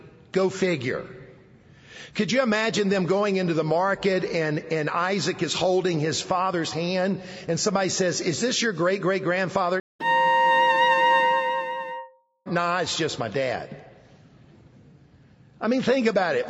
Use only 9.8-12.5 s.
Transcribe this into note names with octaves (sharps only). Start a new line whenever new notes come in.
C5 A#5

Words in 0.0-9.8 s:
Go figure. Could you imagine them going into the market and, and Isaac is holding his father's hand and somebody says, is this your great great grandfather?